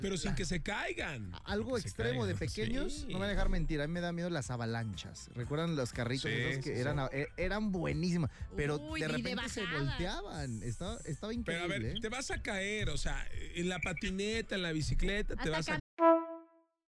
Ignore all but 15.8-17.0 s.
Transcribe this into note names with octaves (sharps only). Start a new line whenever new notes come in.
E4